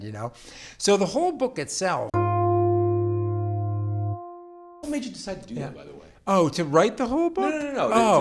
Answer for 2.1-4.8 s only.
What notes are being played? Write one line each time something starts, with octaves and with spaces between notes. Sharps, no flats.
G#2 F4